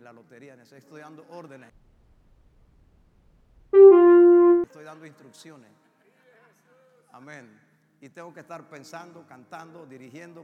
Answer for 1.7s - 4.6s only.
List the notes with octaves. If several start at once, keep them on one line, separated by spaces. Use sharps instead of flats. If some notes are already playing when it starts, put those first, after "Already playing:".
G4
F4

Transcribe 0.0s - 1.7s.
la lotería, estoy dando órdenes,